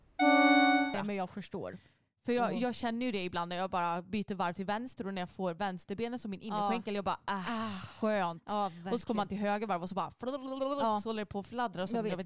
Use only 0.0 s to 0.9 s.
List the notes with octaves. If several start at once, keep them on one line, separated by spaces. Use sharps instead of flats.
C#4 D4 F#5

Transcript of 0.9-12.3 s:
Nej men jag förstår. För jag, jag känner ju det ibland när jag bara byter varv till vänster och när jag får vänsterbenet som min innerskänkel, jag bara ah, skönt. Ja, och så kommer man till höger varv och så bara Ja. så håller det på att fladdra som Jag jag vet.